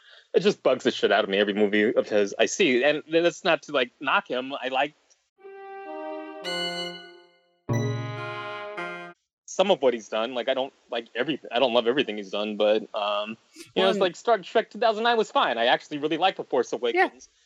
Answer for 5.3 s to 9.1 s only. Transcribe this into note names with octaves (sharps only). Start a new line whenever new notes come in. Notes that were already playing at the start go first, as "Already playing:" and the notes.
G4
D#4
F3 F#6 C7
A#2 C#3 G#3 B6
F4
F3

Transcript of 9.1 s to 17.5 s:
some of what he's done. Like I don't like everything. I don't love everything he's done, but um, you know, it's like Star Trek 2009 was fine. I actually really liked The Force Awakens,